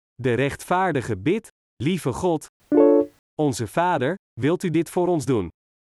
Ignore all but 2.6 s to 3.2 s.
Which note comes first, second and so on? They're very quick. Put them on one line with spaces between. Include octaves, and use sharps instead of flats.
D4 F4 A4 C#5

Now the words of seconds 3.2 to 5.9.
onze Vader, wilt u dit voor ons doen?